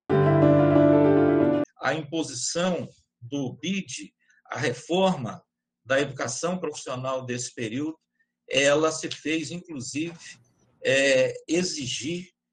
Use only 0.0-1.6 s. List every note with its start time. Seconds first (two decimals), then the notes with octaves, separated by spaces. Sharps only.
0.10 G2 D3 G4
0.26 E4
0.42 D4
0.59 F4
0.71 E4
0.75 D4
0.93 A4
1.04 G4
1.17 F4
1.28 E4
1.40 B2 D4